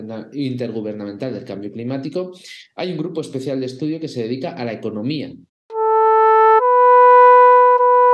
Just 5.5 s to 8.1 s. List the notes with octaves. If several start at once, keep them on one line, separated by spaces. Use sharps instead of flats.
A4
B4
B4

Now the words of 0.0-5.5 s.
intergubernamental del cambio climático, hay un grupo especial de estudio que se dedica a la economía